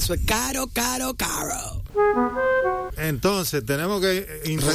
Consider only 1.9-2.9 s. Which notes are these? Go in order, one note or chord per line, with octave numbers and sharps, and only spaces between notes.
G#4
B3
C5
F#4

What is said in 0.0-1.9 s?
Eso es caro, caro, caro.